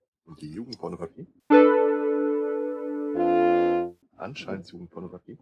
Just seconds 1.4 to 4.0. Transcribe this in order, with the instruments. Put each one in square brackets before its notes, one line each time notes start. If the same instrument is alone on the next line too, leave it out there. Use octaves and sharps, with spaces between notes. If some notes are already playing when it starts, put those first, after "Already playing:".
[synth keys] D4 A4 B4
[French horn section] F2 F4